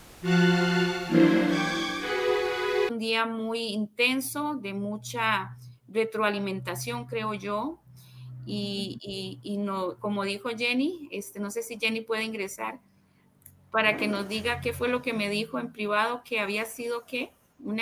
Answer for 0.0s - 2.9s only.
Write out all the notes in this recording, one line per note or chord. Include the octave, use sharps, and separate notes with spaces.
F3 F#4 F5 A5 F6 F#6
E3 F#3 A#3 D4 E4 C5
G5 C#6 D6 G6 G#6
F#4 G#4 B4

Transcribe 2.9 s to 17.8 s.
un día muy intenso, de mucha retroalimentación, creo yo. Y, y no, como dijo Jenny, este, no sé si Jenny puede ingresar para que nos diga qué fue lo que me dijo en privado que había sido qué, una